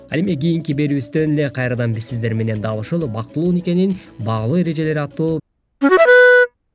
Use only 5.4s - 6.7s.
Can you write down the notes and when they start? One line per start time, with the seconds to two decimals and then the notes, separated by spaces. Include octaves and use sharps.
5.82 C#4
5.90 F#4
5.98 E5
6.07 B4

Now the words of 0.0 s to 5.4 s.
Ал эми кийинки берүүбүздөн эле кайрадан биз сиздер менен дал ушул бактылуу никенин баалуу эрежелери аттуу